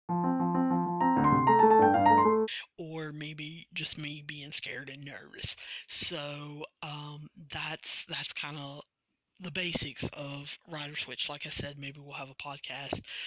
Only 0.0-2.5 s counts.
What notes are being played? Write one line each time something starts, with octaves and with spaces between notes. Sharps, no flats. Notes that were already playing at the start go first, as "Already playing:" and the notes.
F3
C4
F3
C4
F3
F3
C4 A#5
D2
C6
C3
A3 A#5
A5
A3
A5
G2 G5
G2 F5
A3 A#5
C6
A3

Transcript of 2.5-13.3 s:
or maybe just me being scared and nervous. So um, that's that's kind of the basics of Rider Switch. Like I said, maybe we'll have a podcast